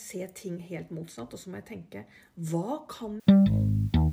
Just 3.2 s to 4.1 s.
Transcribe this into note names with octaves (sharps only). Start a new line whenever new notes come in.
G3
G#1
D#2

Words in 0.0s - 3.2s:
se ting helt motsatt, og så må jeg tenke hva kan